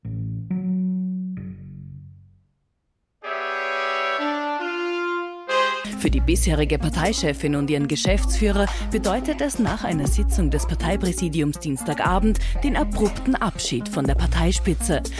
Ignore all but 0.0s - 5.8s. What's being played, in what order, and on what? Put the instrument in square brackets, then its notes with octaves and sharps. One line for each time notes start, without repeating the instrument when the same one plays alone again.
[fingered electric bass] A1
F#3
F#1
[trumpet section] B3 G4 G#4 C#5 D5 E5
D4
F4
G#3 G4 G#4 C5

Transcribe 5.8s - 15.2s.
Für die bisherige Parteichefin und ihren Geschäftsführer bedeutet es nach einer Sitzung des Parteipräsidiums Dienstagabend den abrupten Abschied von der Parteispitze.